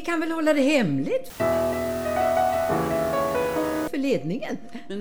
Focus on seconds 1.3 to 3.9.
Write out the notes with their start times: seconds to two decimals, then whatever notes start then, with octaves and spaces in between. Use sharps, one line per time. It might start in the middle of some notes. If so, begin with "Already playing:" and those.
1.40 E2 B2 E5
1.72 E5
2.05 D#5
2.16 F#5
2.20 E5
2.37 F#5
2.53 E5
2.69 D#2 C#3 E3
2.90 E5
3.13 C#5
3.35 B4
3.56 D#4